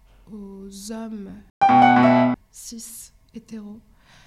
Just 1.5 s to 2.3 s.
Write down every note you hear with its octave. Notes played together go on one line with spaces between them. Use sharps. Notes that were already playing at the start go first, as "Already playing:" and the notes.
G5
B2
F#5
B2
E5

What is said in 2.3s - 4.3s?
cis hétéros